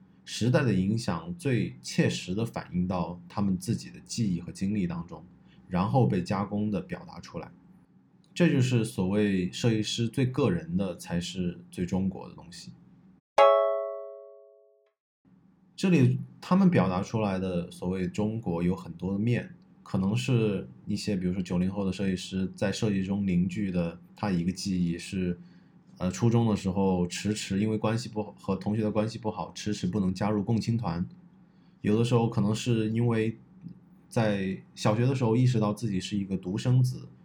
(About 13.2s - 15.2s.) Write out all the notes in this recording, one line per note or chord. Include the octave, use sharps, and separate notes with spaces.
G#4 C#5 E5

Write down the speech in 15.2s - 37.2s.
这里他们表达出来的所谓中国有很多的面，可能是一些比如说九零后的设计师在设计中凝聚的他一个记忆是，呃，初中的时候迟迟因为关系不好和同学的关系不好，迟迟不能加入共青团。有的时候可能是因为在小学的时候意识到自己是一个独生子